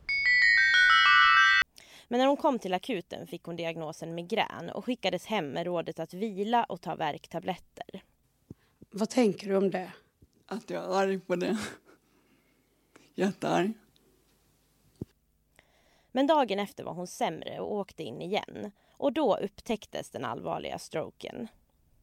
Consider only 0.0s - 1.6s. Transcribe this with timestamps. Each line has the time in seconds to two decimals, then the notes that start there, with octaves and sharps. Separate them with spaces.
0.09 C#7
0.26 B6
0.42 A#6
0.57 G6
0.74 F#6
0.90 E6
1.06 D6
1.22 F#6
1.37 G6
1.45 B6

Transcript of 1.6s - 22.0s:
Men när hon kom till akuten fick hon diagnosen migrän och skickades hem med rådet att vila och ta värktabletter. Vad tänker du om det? Att jag är arg på det. Jättearg. Men dagen efter var hon sämre och åkte in igen. Och då upptäcktes den allvarliga stroken.